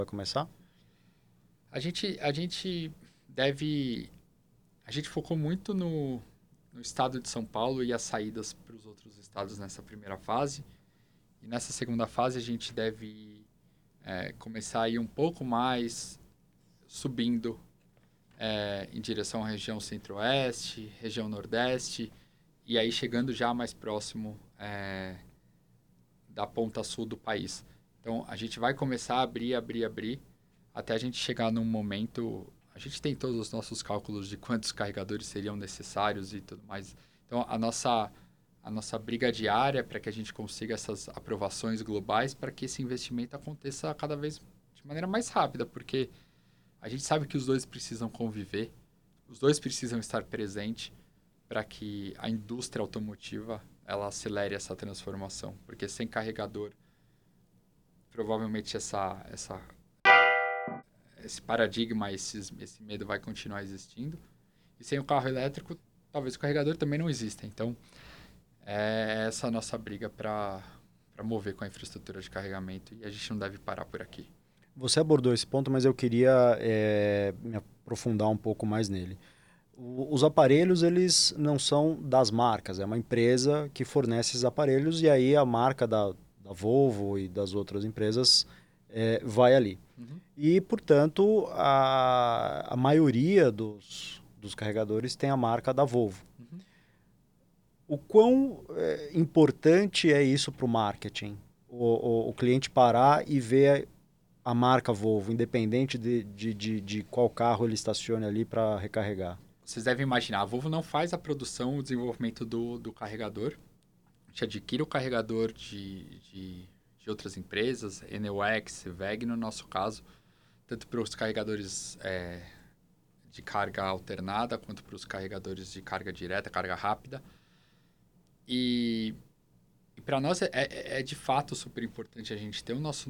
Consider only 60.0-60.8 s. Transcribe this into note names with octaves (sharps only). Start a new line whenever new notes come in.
G4 B4 D#5 F5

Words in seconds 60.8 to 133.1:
esse paradigma, esse esse medo vai continuar existindo. E sem o carro elétrico, talvez o carregador também não exista. Então, é essa a nossa briga para mover com a infraestrutura de carregamento e a gente não deve parar por aqui. Você abordou esse ponto, mas eu queria é, me aprofundar um pouco mais nele. O, os aparelhos, eles não são das marcas, é uma empresa que fornece esses aparelhos e aí a marca da, da Volvo e das outras empresas é, vai ali. Uhum. E, portanto, a, a maioria dos, dos carregadores tem a marca da Volvo. Uhum. O quão é, importante é isso para o marketing? O, o, cliente parar e ver a marca Volvo, independente de, de, de, de qual carro ele estacione ali para recarregar? Vocês devem imaginar, a Volvo não faz a produção, o desenvolvimento do, do carregador. A gente adquire o carregador de, de, de outras empresas, Enewex, VEG no nosso caso, tanto para os carregadores é, de carga alternada quanto para os carregadores de carga direta, carga rápida. E, e para nós é, é, é, de fato super importante a gente ter o nosso